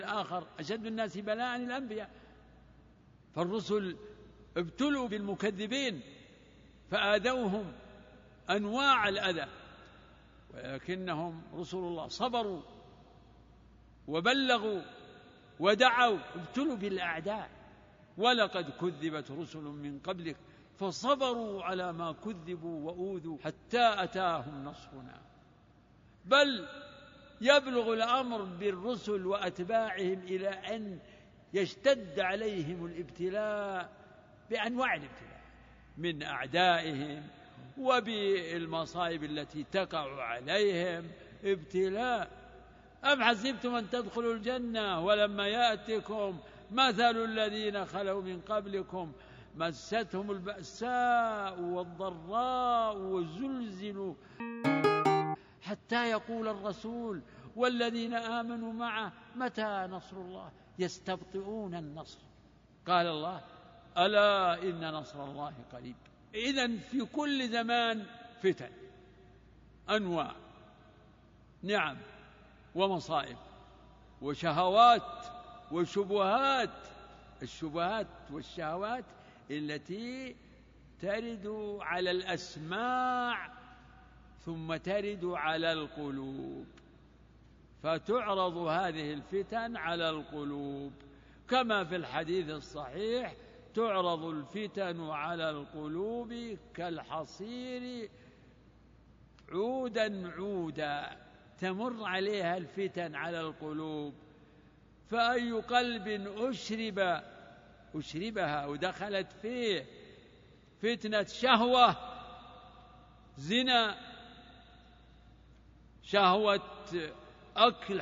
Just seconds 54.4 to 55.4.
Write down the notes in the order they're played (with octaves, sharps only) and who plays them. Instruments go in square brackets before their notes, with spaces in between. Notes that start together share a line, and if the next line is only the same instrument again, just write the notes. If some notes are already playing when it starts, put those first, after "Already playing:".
Already playing: [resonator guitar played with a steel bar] A#3
D#3 C#4
G#4
D#3 G4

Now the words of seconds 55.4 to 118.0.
حتى يقول الرسول والذين آمنوا معه متى نصر الله؟ يستبطئون النصر. قال الله ألا إن نصر الله قريب. إذا في كل زمان فتن أنواع نعم ومصائب وشهوات وشبهات الشبهات والشهوات التي ترد على الأسماع ثم ترد على القلوب. فتعرض هذه الفتن على القلوب. كما في الحديث الصحيح تعرض الفتن على القلوب كالحصير عودا عودا تمر عليها الفتن على القلوب. فأي قلب أشرب أشربها ودخلت فيه فتنة شهوة زنا شهوة أكل